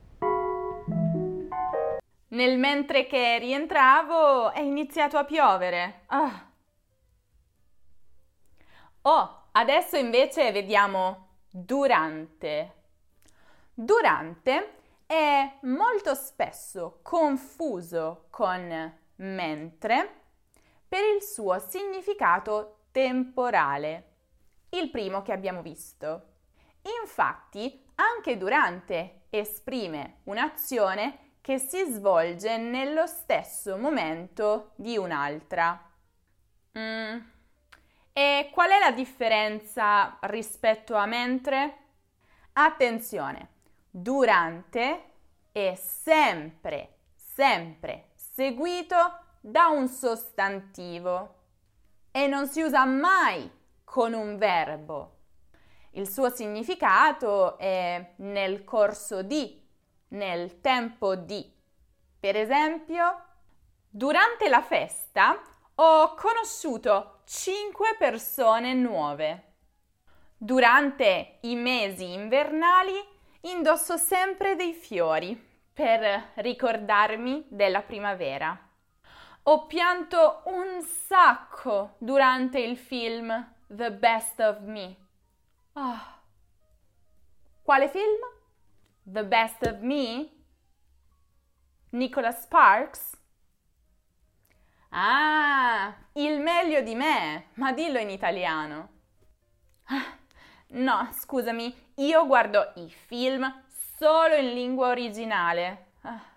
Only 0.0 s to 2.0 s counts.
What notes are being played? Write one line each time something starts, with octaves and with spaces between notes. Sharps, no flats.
F#4 G#4 F5 B5 C#6
E3 G#3 E5
D#4 F#4
F#5 A5 C6
A#4 C5 C#5 D#5 G5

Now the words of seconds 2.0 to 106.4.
Nel mentre che rientravo è iniziato a piovere. Ah. Oh, adesso invece vediamo durante. Durante è molto spesso confuso con mentre per il suo significato temporale, il primo che abbiamo visto. Infatti, anche durante esprime un'azione che si svolge nello stesso momento di un'altra. Mm. E qual è la differenza rispetto a mentre? Attenzione, durante è sempre, sempre seguito da un sostantivo e non si usa mai con un verbo. Il suo significato è nel corso di, nel tempo di. Per esempio, durante la festa ho conosciuto 5 persone nuove. Durante i mesi invernali indosso sempre dei fiori per ricordarmi della primavera. Ho pianto un sacco durante il film The Best of Me. Oh. Quale film? The Best of Me? Nicholas Sparks? Ah, il meglio di me, ma dillo in italiano. Ah, no, scusami, io guardo i film solo in lingua originale, ah,